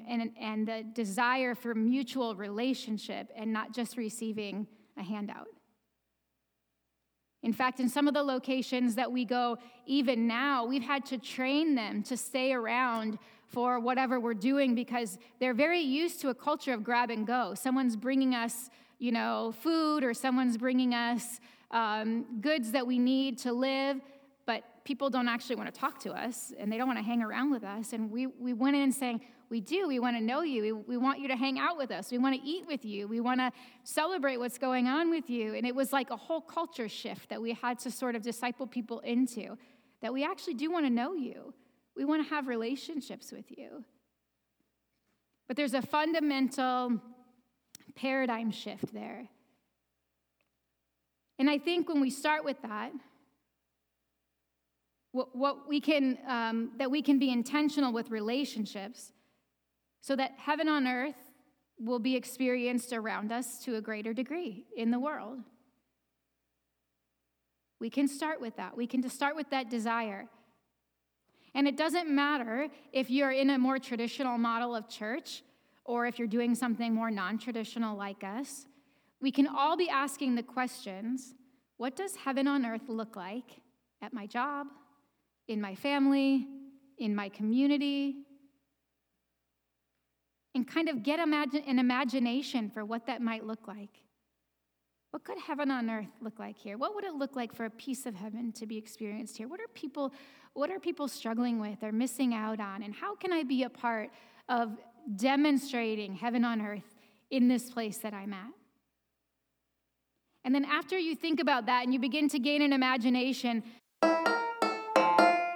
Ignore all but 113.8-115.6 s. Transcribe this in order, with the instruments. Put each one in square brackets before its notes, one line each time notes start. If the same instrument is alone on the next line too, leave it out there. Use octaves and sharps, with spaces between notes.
[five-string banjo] E4
A#4
A4
F3
F4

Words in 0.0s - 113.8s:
and, and the desire for mutual relationship and not just receiving a handout. In fact, in some of the locations that we go, even now, we've had to train them to stay around for whatever we're doing because they're very used to a culture of grab and go. Someone's bringing us you know, food or someone's bringing us um, goods that we need to live, but people don't actually want to talk to us and they don't want to hang around with us. And we, we went in saying, We do. We want to know you. We, we want you to hang out with us. We want to eat with you. We want to celebrate what's going on with you. And it was like a whole culture shift that we had to sort of disciple people into that we actually do want to know you. We want to have relationships with you. But there's a fundamental paradigm shift there. And I think when we start with that, what, what we can, um, that we can be intentional with relationships so that heaven on earth will be experienced around us to a greater degree in the world. We can start with that. We can just start with that desire. And it doesn't matter if you're in a more traditional model of church or if you're doing something more non traditional like us. We can all be asking the questions what does heaven on earth look like at my job, in my family, in my community? And kind of get an imagination for what that might look like. What could heaven on earth look like here? What would it look like for a piece of heaven to be experienced here? What are people, what are people struggling with or missing out on? And how can I be a part of demonstrating heaven on earth in this place that I'm at? And then after you think about that and you begin to gain an imagination